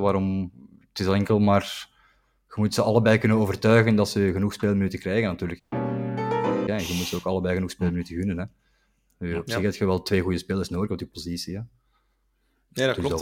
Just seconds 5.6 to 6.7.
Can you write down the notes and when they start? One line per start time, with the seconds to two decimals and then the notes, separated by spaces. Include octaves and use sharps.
5.72 B2 G3 A#3 C#4
6.17 A4
6.31 A#4
6.44 A#2 G3 C4 D#4 B4